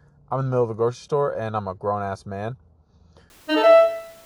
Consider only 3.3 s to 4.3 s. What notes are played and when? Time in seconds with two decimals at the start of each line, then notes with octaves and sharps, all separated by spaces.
3.49 D#4
3.56 A4
3.63 E5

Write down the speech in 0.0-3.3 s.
I'm in the middle of a grocery store and I'm a grown ass man.